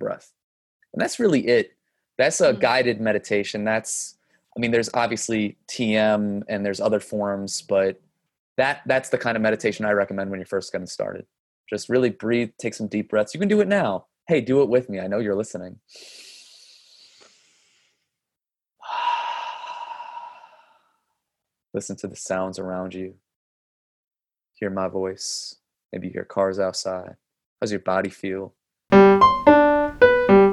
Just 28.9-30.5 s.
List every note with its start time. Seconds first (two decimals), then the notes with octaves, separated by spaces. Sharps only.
28.92 G3
29.21 C6
29.47 D4
30.02 B4
30.29 G3